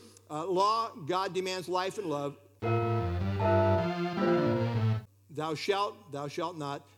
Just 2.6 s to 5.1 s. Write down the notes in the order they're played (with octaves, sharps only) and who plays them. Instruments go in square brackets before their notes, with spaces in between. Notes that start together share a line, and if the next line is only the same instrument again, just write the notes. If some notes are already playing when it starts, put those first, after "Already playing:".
[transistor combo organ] A2 [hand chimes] F4 A#4 F5
[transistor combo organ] A2
F2
G2
[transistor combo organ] G2 [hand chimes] F4 A#4 E5 A5
[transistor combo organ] F3
[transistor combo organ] G3 [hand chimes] A#3 F4 C5
[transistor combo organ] F3
D3
A#2
A#2
A2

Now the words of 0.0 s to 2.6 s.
Uh, law, God demands life and love.